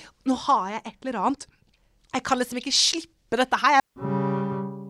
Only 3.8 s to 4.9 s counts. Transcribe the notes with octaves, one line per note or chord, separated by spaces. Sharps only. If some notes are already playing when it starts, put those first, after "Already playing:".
C#3 G3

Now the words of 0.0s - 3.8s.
Nå har jeg et eller annet. Jeg kan liksom ikke slippe dette her.